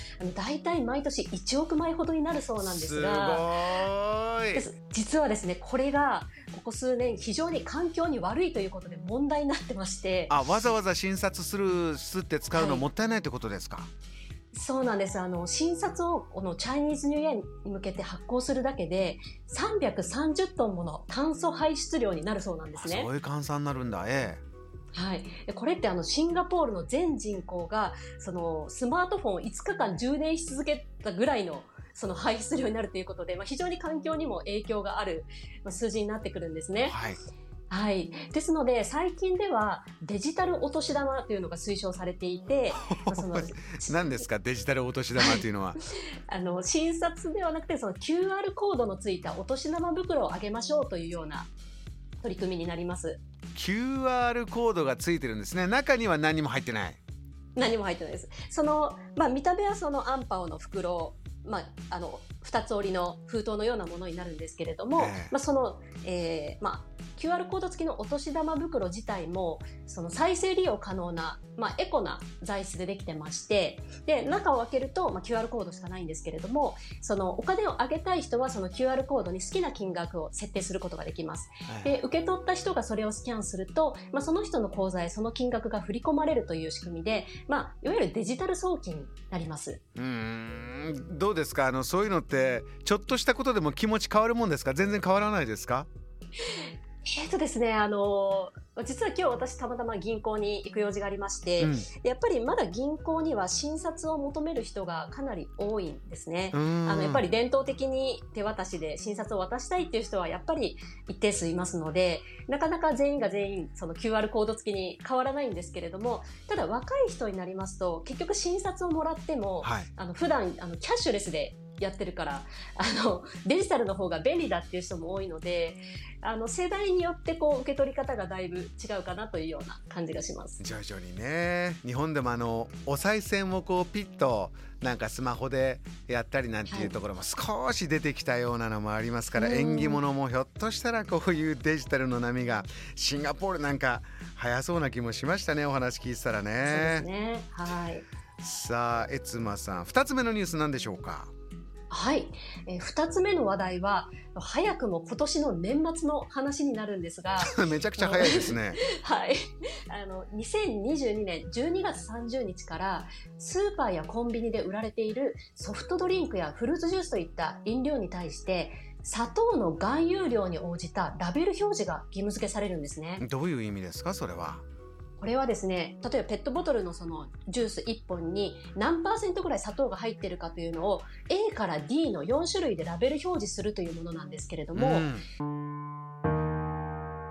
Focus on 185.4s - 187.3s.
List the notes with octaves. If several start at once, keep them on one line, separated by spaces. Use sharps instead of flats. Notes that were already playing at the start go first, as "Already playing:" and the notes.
Already playing: D3
D#2 D#3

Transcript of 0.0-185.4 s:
あの大体毎年1億枚ほどになるそうなんですが、す実はですね、これがここ数年非常に環境に悪いということで問題になってまして、あわざわざ診察するすって使うのはいもったいないってことですか、そうなんです。あの、新札をこのチャイニーズニューイヤーに向けて発行するだけで、330トンもの炭素排出量になるそうなんですね。あそういう換算になるんだえはい。でこれってあの、シンガポールの全人口が、その、スマートフォンを5日間充電し続けたぐらいの、その排出量になるということで、まあ、非常に環境にも影響があるまあ数字になってくるんですえね。はいはい。ですので、最近ではデジタルお年玉というのが推奨されていて、まあその何ですか？デジタルお年玉っていうのは あの、診察ではなくて、その QR コードのついたお年玉袋をあげましょうというような 取り組みになります。QR コードがついてるんですね。中には何も入ってない。何も入ってないです。その、まあ、見た目はそのアンパオの袋、まあ、あの、二つ折りの封筒のようなものになるんですけれども、ええ。まあ、その、えーまあ、QR コード付きのお年玉袋自体も、その再生利用可能な、まあ、エコな材質でできてまして、で、中を開けると、まあ、QR コードしかないんですけれども、そのお金をあげたい人はその QR コードに好きな金額を設定することができます。で、受け取った人がそれをスキャンすると、まあ、その人の口座へその金額が振り込まれるという仕組みで、まあ、いわゆるデジタル送金になります。うーんどうですか？あのそういうのってちょっとしたことでも気持ち変わるもんですか？全然変わらないですか？えっとですね、あの実は今日私たまたま銀行に行く用事がありまして、うん。でやっぱりまだ銀行には診察を求める人がかなり多いんですね。あの、やっぱり伝統的に手渡しで診察を渡したいっていう人はやっぱり一定数いますので、なかなか全員が全員その QR コード付きに変わらないんですけれども、ただ若い人になりますと、結局診察をもらっても、はい。あの、普段、あの、キャッシュレスでやってるからあのデジタルの方が便利だっていう人も多いのであの世代によってこう受け取り方がだいぶ違うかなというような感じがします。徐々にね。日本でもあのお賽銭をこうピッとなんかスマホでやったりなんていうところも少し出てきたようなのもありますから、はい、縁起物もひょっとしたらこういうデジタルの波がシンガポールなんか早そうな気もしましたねお話聞いてたらね。そうですね。はい。さあ、えつまさん、2つ目のニュースなんでしょうか？はい、えー、2つ目の話題は早くも今年の年末の話になるんですが めちゃくちゃ早いですね。はい。あの2022年12月30日から スーパーやコンビニで売られているソフトドリンクやフルーツジュースといった飲料に対して砂糖の含有量に応じたラベル表示が義務付けされるんですね。どういう意味ですかそれは？これはですね、例えばペットボトルのそのジュース1本に何パーセントぐらい砂糖が入ってるかというのを A から D の4種類でラベル表示するというものなんですけれども、うん、